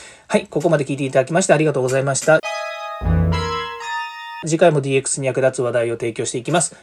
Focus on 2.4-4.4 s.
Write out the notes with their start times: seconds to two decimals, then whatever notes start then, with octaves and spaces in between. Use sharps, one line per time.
2.43 D#5 E5 G#5 D#6
3.01 A#1 F2 E3
3.32 A#4 B5 C6 E6 G#6
3.80 A#5 D#6 A6